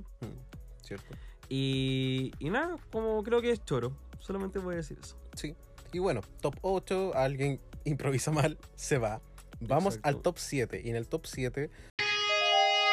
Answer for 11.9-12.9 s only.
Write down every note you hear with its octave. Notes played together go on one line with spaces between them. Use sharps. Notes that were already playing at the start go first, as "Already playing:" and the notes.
G#4
D#5
F5
G5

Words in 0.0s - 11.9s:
Mm, Cierto. Y, y nada, como creo que es choro. Solamente voy a decir eso. Sí. Y bueno, top 8, alguien improvisa mal, se va. Vamos Exacto. al top 7. Y en el top 7